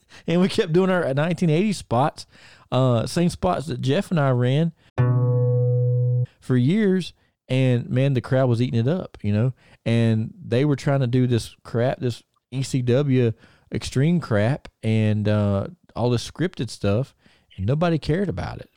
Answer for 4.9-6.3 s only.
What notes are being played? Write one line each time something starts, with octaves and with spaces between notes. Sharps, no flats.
B2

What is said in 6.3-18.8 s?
for years. And man, the crowd was eating it up, you know. And they were trying to do this crap, this ECW extreme crap, and uh, all this scripted stuff, and nobody cared about it.